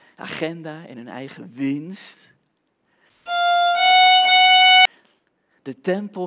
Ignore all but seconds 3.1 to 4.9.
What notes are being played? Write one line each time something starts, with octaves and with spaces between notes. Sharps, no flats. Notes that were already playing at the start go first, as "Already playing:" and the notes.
F5
F#5
F#5